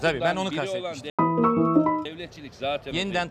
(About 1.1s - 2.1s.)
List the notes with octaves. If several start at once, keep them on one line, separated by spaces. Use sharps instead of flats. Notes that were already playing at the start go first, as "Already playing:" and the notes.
E3 B5 D#6
A#3
C#6 E6
E3
D#4
B5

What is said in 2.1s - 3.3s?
devletçilik zaten o Yeniden değil.